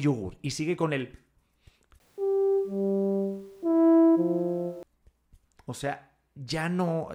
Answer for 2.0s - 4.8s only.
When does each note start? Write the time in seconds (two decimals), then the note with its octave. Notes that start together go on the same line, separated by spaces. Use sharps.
2.18 G4
2.67 G3
3.65 E4
4.18 F3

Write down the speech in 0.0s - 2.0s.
yogur y sigue con el...